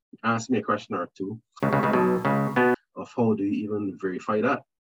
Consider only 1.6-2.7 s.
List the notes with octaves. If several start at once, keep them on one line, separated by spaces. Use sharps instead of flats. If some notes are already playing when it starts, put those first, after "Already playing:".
C#2 C#3
C#2 C#3
C#2 C#3
B1 B2
C#2 C#3
B2 B3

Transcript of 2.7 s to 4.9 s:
of how do you even verify that?